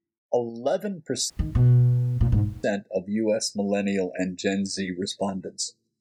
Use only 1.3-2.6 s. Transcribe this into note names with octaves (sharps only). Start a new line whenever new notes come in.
D#3
B2
A#2
G#2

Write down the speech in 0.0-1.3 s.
11%